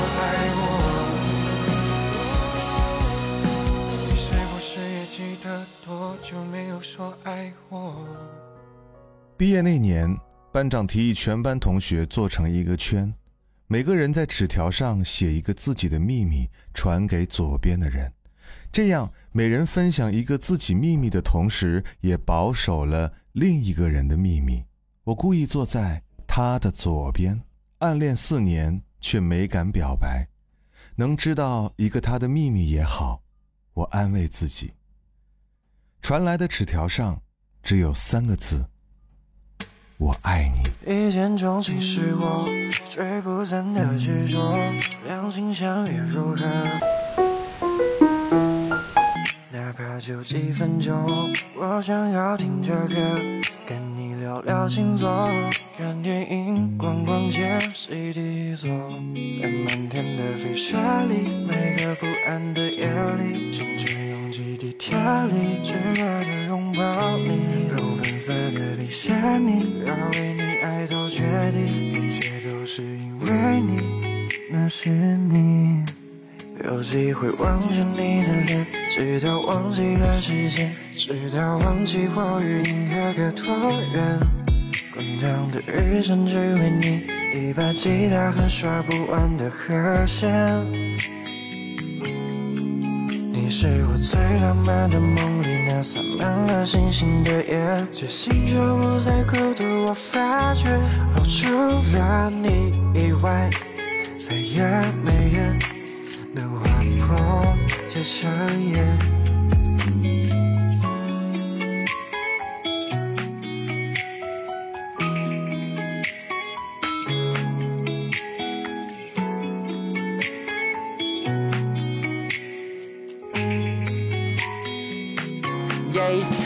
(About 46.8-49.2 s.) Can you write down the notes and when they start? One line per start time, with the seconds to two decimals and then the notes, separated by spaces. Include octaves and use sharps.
46.82 E5
47.18 F#4
47.62 F4
47.79 B4
48.01 D#4
48.31 E3
48.71 F6
48.97 G#5